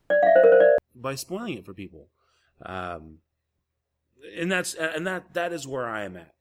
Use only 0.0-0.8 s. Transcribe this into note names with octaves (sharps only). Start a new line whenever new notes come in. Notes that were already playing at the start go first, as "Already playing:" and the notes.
D5
F5
E5
C5
A#4
C5
D5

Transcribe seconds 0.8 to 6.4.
by spoiling it for people. Um, and that's and that that is where I am at.